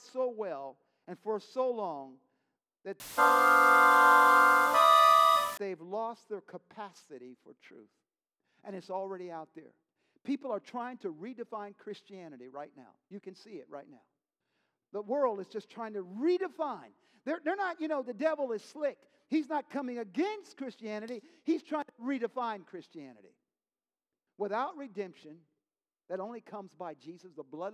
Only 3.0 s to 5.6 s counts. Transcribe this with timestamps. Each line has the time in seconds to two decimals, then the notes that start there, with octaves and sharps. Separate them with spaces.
3.17 B3 D4 C5 F5
4.74 D5 E5 B5 D#6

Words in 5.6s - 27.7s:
they've lost their capacity for truth and it's already out there. People are trying to redefine Christianity right now. You can see it right now. The world is just trying to redefine. They're, they're not, you know, the devil is slick. He's not coming against Christianity, he's trying to redefine Christianity. Without redemption, that only comes by Jesus, the blood